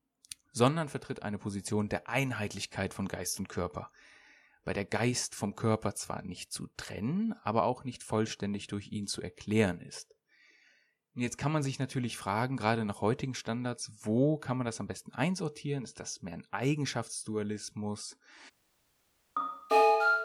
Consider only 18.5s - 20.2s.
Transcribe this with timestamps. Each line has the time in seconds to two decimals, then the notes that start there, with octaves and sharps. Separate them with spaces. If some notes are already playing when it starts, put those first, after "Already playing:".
19.36 D#6
19.71 A4 E5 G#5
20.00 F6